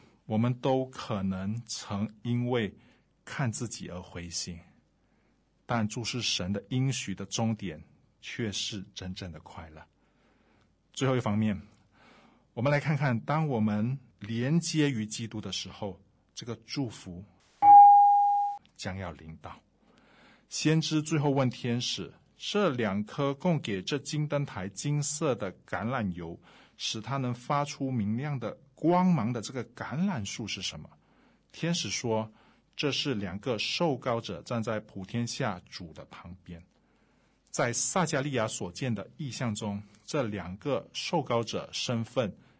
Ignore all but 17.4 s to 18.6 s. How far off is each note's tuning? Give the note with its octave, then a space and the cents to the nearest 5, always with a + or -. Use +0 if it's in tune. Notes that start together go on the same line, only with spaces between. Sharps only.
G#5 -35